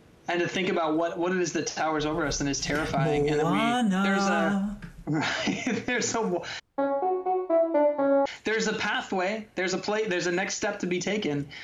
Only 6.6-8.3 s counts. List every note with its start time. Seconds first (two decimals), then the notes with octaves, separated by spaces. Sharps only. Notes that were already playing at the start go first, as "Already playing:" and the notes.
6.78 C#4
7.02 F#4
7.26 F#4
7.50 E4
7.74 D4
7.98 C#4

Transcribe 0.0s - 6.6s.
And to think about what what it is that towers over us and is terrifying. And that we, there's a Right. there's a